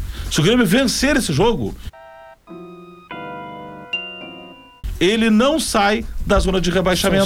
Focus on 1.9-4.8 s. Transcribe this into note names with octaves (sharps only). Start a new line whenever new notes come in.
E5 G5 A#5
F3 F#3 E4 D#6
D2 G2 B2 E3 G3 D#4 B4 F5
F#3 F4 D#5 F7
A1 C4 D7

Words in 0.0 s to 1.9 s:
Se o Grêmio vencer esse jogo,